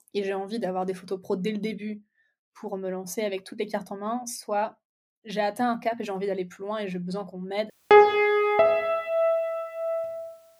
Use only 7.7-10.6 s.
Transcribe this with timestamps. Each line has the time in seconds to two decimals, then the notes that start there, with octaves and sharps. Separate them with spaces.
7.91 G#4
8.59 E5